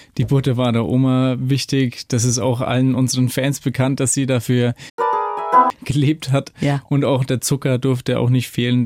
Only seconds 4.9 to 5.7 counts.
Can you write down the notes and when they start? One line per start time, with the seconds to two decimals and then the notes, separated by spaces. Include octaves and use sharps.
4.98 A#4 B4 D5 A5
5.13 G#4
5.37 E5 G#5
5.52 B3 C4 E4 B4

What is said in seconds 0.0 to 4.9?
die Butter war der Oma wichtig. Das ist auch allen unseren Fans bekannt, dass sie dafür